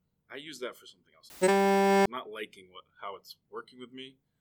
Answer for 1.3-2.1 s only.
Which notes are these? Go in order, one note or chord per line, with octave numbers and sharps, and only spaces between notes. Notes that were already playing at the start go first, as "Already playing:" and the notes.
F#3
G3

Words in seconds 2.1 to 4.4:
I'm not liking what how it's working with me,